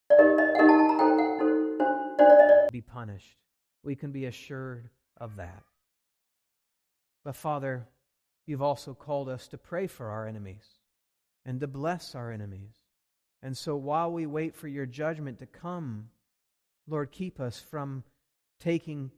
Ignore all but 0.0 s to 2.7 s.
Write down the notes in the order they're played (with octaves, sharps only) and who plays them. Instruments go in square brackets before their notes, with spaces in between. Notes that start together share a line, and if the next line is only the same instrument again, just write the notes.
[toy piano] D5
D#4 G4 A#4 D#5
D#5
F#5
D#4 G4 A#4 D#5
A5
A5
A#5
D#4 F#4 A4 C5 G5
F#5
D#4 F#4 A4 C5
D4 F#4 C5
D4 F#4 C5 D5
D5
D#5
D5